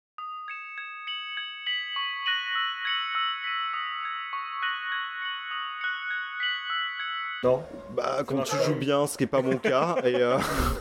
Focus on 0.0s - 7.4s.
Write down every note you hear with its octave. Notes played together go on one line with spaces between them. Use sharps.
D#6
G#6 C#7 E7
G#6
C#7 F#7
G#6
B6 F#7
C#6
F#6 A#6 D#7 F#7
E6
G#6 C#7 F#7
E6
B6 D#7
D#6
G#6 C#7
C#6
F#6 A#6 D#7 F#7
G#6
C#7 F#7
D#6
F#6 C#7
G#6
B6 F#7
E6
G#6 C#7